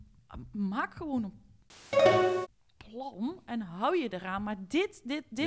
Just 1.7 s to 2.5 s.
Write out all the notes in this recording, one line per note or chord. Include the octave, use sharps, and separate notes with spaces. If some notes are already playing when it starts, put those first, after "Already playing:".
C#5
D#5
F#4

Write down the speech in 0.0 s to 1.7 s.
maak gewoon een